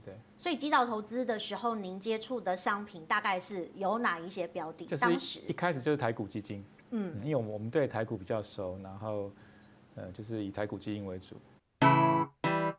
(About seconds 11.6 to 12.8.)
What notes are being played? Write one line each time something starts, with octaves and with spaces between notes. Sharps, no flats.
A2 C#3 E3 E4
E3 G3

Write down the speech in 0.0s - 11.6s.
对。所以及早投资的时候，您接触的商品大概是有哪一些标的？当时一开始就是台股基金。嗯。因为我们我们对台股比较熟，然后。呃，就是以台股基因为主，